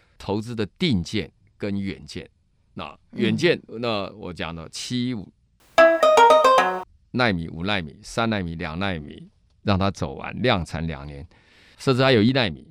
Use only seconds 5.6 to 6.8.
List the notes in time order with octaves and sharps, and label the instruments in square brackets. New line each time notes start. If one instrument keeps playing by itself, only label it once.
[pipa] E4
D#5
A#4
D#5
C5
F#3